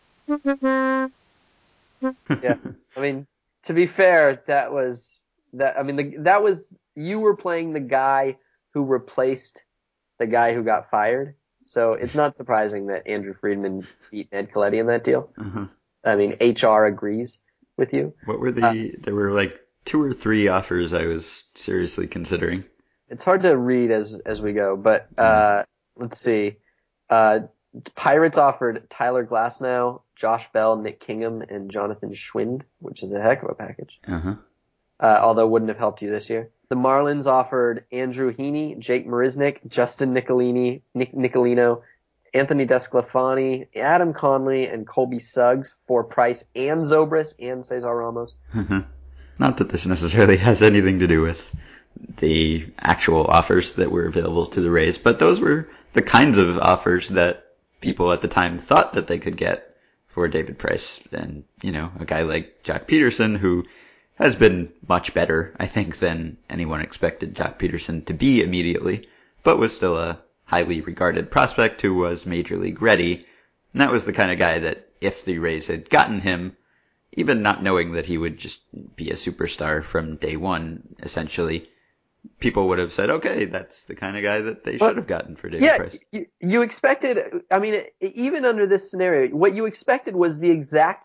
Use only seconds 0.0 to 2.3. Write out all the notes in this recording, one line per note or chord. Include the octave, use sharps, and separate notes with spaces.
D4
C#4
C4
C4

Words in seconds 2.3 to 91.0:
Yeah, I mean to be fair, that was that. I mean the, that was you were playing the guy who replaced the guy who got fired. So it's not surprising that Andrew Friedman beat Ned Colletti in that deal. Uh-huh. I mean HR agrees with you. What were the, there were like two or three offers I was seriously considering. It's hard to read as as we go, but uh, let's see. Uh, Pirates offered Tyler Glasnow, Josh Bell, Nick Kingham, and Jonathan Schwind, which is a heck of a package. Uh-huh. Uh, although wouldn't have helped you this year. The Marlins offered Andrew Heaney, Jake Marisnick, Justin Nicolini, Nick Nicolino, Anthony DeSclafani, Adam Conley, and Colby Suggs for Price and Zobrist and Cesar Ramos. Mm-hmm. Not that this necessarily has anything to do with the actual offers that were available to the Rays, but those were the kinds of offers that people at the time thought that they could get for David Price. And, you know, a guy like Joc Pederson who has been much better, I think, than anyone expected Joc Pederson to be immediately, but was still a highly regarded prospect who was major league ready. And that was the kind of guy that if the Rays had gotten him, even not knowing that he would just be a superstar from day one, essentially, people would have said, okay, that's the kind of guy that they should have gotten for David Yeah, Price. you, you expected, I mean, even under this scenario, what you expected was the exact